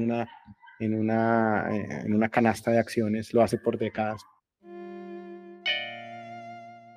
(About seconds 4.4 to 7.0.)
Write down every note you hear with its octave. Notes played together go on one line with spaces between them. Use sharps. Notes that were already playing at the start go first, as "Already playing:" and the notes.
G3 F4
A#2 D5 D#5 F5 F#5